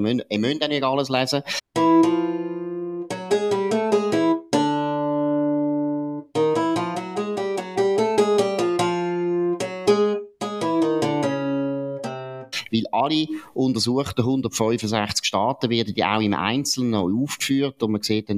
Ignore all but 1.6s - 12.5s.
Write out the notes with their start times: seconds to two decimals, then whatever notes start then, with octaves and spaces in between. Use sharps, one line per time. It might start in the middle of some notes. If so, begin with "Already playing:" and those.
1.76 E3 E4
2.03 F3 F4
3.10 F#3 F#4
3.31 G#3 G#4
3.51 G3 G4
3.71 A3 A4
3.92 G#3 G#4
4.12 E3 E4
4.53 D3 D4
6.35 D#3 D#4
6.55 E3 E4
6.76 F3 F4
6.96 F#3 F#4
7.16 G#3 G#4
7.37 G3 G4
7.57 F#3 F#4
7.77 G3 G4
7.98 A3 A4
8.18 G#3 G#4
8.38 G3 G4
8.59 F3 F4
8.79 F3 F4
9.60 F#3 F#4
9.87 G#3 G#4
10.41 G#3 G#4
10.61 E3 E4
10.82 D#3 D#4
11.02 D3 D4
11.23 C#3 C#4
12.04 C3 C4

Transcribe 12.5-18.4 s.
weil alle untersuchten 165 Staaten werden ja auch im Einzelnen aufgeführt und man sieht dann